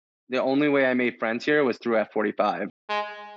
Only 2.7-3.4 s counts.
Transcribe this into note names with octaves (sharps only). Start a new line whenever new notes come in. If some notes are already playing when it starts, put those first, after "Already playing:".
G#3